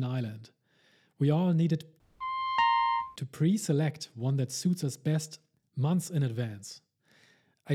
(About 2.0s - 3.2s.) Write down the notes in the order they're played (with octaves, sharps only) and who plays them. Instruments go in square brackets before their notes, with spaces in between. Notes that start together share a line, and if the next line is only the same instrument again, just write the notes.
[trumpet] C6
[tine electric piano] A#5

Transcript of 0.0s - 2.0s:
Island. We all needed